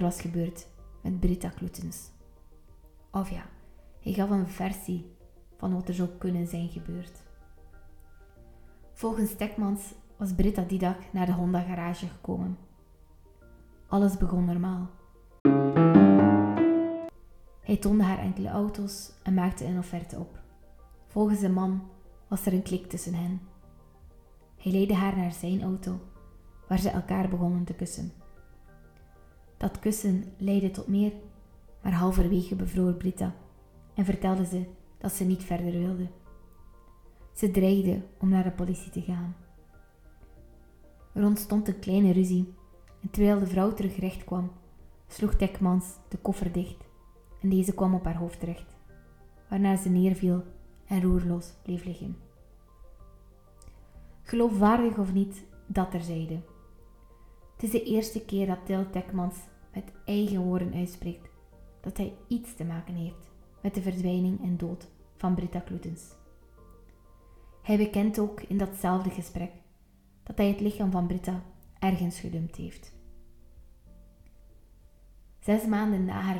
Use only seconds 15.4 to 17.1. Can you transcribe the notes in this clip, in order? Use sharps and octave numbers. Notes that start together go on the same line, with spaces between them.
C#3
E3
G2
G#2
E4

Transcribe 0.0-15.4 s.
er was gebeurd met Britta Kloetens. Of ja, hij gaf een versie van wat er zou kunnen zijn gebeurd. Volgens Tekmans was Britta die dag naar de Honda garage gekomen. Alles begon normaal.